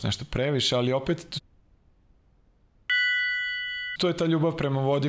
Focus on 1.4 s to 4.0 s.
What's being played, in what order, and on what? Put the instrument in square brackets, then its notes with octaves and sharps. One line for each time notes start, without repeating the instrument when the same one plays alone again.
[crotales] F#6 B6 F#7